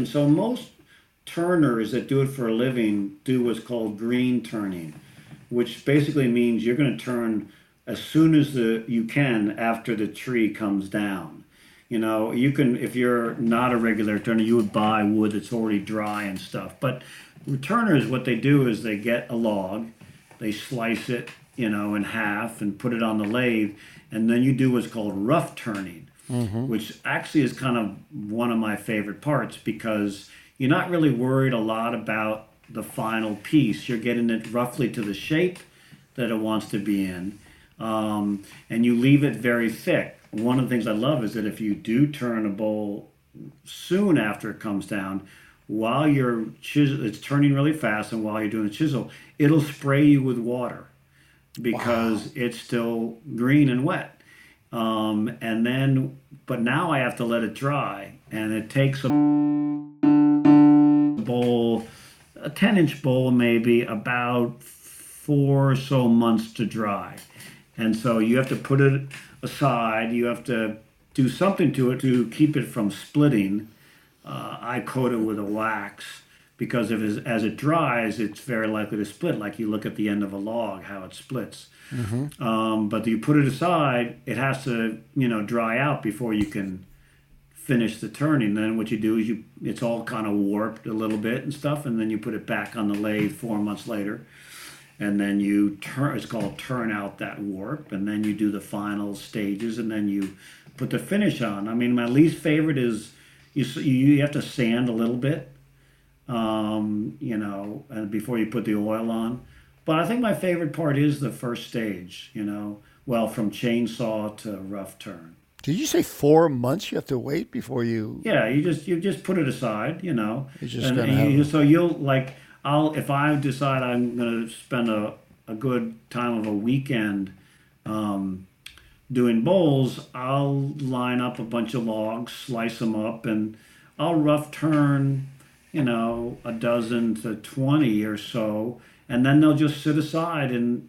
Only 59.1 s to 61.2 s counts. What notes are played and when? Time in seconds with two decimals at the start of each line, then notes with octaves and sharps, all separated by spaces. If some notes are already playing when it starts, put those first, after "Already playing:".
Already playing: D3
60.03 D3
60.45 D3